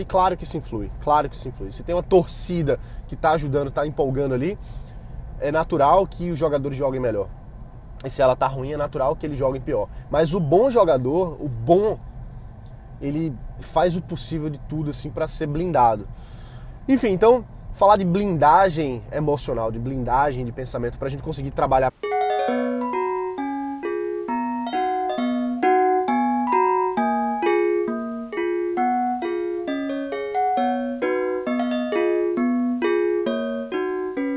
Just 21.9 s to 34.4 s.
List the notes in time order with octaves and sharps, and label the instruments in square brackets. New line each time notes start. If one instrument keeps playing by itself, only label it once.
[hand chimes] G#4
F#5
F5
D#5
C#5
B3 B4
B5
F#4 A#5
C#4 G#5
F4 G#4
B3 A#5
F5
D#4 F#4 F#5
D#5
B3 F5
D#4 F#4 F#5
B3 G#5
B5
F#4 A#5
A#3 G#5
F4 G#4
A#3
F4 G#4
B3 F#5
F4 G#4 F5
C#4 D#5
C#5
G#4 F5
F#5
B3 C#5
D#4 F#4 B4
B3 D#5
F5
D#5
F4 G#4
B3
F4 G#4
A#3 C#5
D#4 F#4
C#4 B4